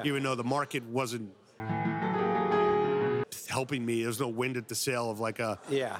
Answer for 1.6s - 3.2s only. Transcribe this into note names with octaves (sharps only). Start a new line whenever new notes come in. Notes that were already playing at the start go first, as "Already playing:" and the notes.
Already playing: A2 A4
E3
E3
F#3 A4
G#4
A#3 G4
F#3 G#4
D2 G#4
D2
C#3
B2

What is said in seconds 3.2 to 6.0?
helping me, there's no wind at the sail of like a Yeah.